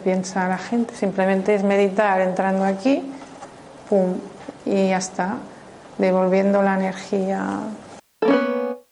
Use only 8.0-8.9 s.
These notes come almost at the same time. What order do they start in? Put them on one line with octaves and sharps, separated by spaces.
A4 A#3 C#4 B3 B4